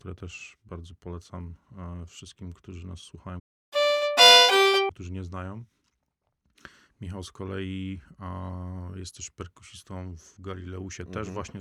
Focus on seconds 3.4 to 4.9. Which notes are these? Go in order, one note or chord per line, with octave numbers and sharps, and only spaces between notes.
D5
B4 F5
G4 G5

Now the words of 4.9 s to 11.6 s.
którzy nie znają. Michał z kolei a, jest też perkusistą w Galileusie. Też Mhm. właśnie